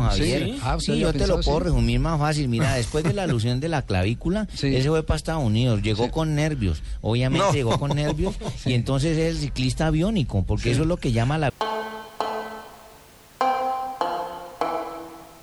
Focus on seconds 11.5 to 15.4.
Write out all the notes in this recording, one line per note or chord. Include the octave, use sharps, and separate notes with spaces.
A3
A3
C4
F3
E3